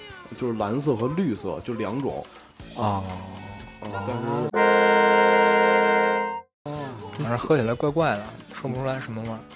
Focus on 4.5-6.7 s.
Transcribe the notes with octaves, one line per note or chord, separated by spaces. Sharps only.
F2 G#3 A#4 C5 F#5 A#5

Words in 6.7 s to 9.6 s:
反正喝起来怪怪的，说不出来什么味儿，